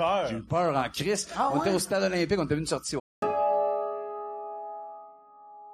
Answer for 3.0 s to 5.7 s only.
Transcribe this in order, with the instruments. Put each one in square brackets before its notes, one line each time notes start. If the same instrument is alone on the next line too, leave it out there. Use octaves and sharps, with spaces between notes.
[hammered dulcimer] G#4 D5 E5